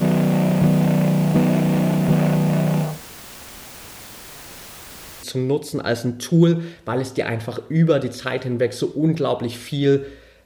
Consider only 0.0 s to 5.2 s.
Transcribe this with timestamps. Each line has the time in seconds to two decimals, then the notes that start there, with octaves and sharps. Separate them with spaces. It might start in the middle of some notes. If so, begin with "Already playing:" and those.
Already playing: D#3 F#3 B3
0.61 D#3 F#3 B3
1.34 D#3 F#3 B3
2.08 D#3 F#3 B3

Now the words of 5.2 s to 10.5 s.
zu nutzen als ein Tool, weil es dir einfach über die Zeit hinweg so unglaublich viel